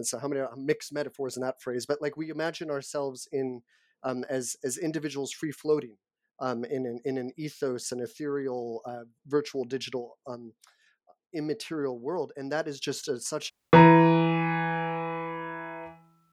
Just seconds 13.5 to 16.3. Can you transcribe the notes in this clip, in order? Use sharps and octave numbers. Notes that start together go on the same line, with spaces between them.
E3 A#5